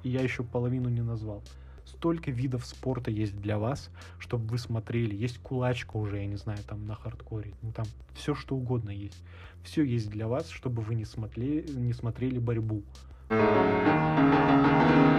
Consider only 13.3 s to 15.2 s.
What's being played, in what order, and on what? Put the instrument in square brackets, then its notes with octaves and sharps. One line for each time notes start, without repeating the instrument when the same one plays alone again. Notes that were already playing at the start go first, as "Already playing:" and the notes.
Already playing: [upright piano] A2 A3
G#2 G#3
F#2 F#3
D#2 D#3
C#2 C#3
D#2 D#3
C#2 C#3
D#2 D#3
E2 E3
D#3
C#3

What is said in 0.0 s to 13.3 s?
И я еще половину не назвал столько видов спорта есть для вас, чтобы вы смотрели. Есть кулачка уже, я не знаю, там на хардкоре. Ну, там все что угодно есть. Все есть для вас, чтобы вы не смотрели, не смотрели борьбу.